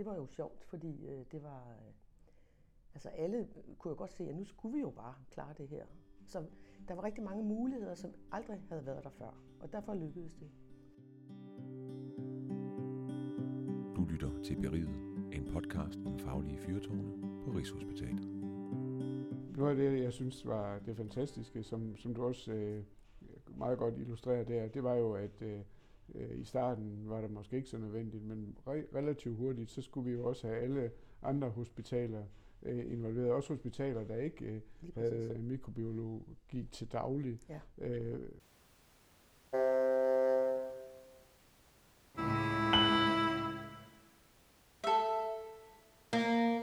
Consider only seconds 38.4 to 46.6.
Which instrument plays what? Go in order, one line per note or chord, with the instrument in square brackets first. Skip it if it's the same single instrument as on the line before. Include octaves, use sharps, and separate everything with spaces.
[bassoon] C3
[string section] C#2 A2 [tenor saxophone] E4
[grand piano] F#7
[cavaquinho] A4 E5
[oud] A#3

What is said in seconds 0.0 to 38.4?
var jo sjovt, fordi øh, det var... Altså alle kunne jo godt se, at nu skulle vi jo bare klare det her. Så der var rigtig mange muligheder, som aldrig havde været der før. Og derfor lykkedes det. Du lytter til Beriget, en podcast om faglige fyrtårne på Rigshospitalet. Noget af det, jeg synes var det fantastiske, som, som du også øh, meget godt illustrerer der, det var jo, at Øh, I starten var det måske ikke så nødvendigt, men re- relativt hurtigt, så skulle vi jo også have alle andre hospitaler øh, involveret. Også hospitaler, der ikke øh, havde mikrobiologi til daglig. Ja. Øh,